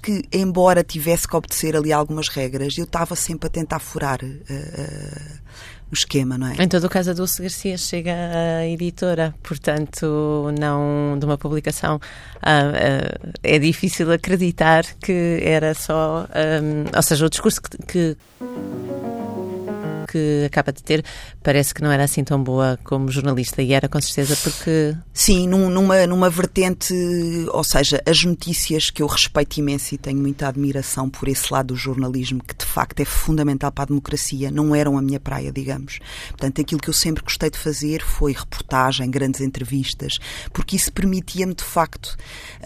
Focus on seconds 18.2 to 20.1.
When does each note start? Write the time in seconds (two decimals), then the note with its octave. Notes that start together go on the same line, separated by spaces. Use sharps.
18.41 B3
18.56 G2
18.72 B2
18.88 C#4
19.04 A#3
19.19 G#2
19.36 F#3
19.51 F#3
19.67 G#3
19.83 D#3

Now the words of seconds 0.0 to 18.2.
que, embora tivesse que obedecer ali algumas regras, eu estava sempre a tentar furar. Uh, uh, o esquema, não é? Em todo o caso, a Dulce Garcia chega à editora, portanto, não de uma publicação. Uh, uh, é difícil acreditar que era só. Um, ou seja, o discurso que, que,